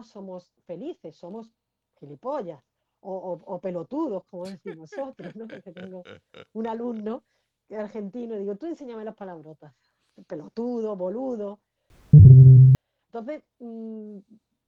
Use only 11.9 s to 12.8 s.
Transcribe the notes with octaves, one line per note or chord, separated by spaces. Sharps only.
D3
G2
C3